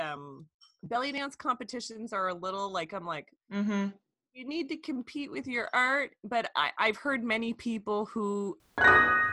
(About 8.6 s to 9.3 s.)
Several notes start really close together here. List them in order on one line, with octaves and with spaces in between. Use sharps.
G#6 F#6 A#6 D#6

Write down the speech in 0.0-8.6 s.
um, belly dance competitions are a little like I'm like. Mm-hmm you need to compete with your art, but I, I've heard many people who